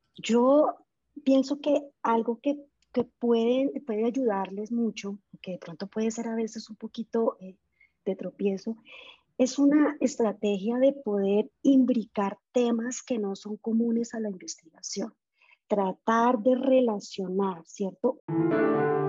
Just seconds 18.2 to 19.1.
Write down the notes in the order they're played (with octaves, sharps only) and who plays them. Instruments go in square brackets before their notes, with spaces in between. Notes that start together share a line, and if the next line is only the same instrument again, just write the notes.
[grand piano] E3 [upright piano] A4
[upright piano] F4
[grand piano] A3 D4 [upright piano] E4
[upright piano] G4
[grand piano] D3 [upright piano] A4
[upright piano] G4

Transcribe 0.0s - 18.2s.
yo pienso que algo que, que puede, puede ayudarles mucho, que de pronto puede ser a veces un poquito eh, de tropiezo, es una estrategia de poder imbricar temas que no son comunes a la investigación tratar de relacionar, ¿cierto?